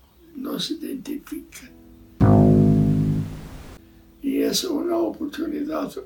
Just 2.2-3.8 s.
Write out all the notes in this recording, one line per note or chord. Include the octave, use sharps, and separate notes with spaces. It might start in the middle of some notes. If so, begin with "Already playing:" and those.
G#1 D3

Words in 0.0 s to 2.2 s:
nos identifican